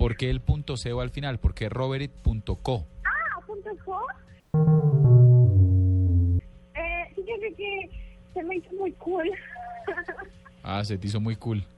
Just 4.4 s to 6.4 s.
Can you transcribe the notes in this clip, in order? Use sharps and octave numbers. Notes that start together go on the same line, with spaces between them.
D#3
D#3
D3
C3
B2
G2
F#2
F2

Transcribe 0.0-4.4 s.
¿Por qué el punto .co al final? ¿Por qué roberit.co? Ah, punto co.